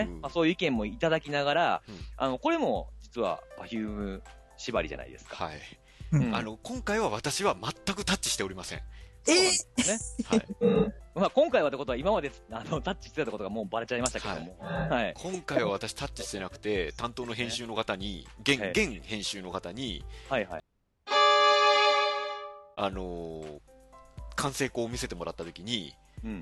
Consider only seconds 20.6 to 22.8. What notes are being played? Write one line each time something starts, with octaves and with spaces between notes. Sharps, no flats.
G#4 D5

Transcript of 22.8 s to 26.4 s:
あのー完成稿を見せてもらった時に、うん。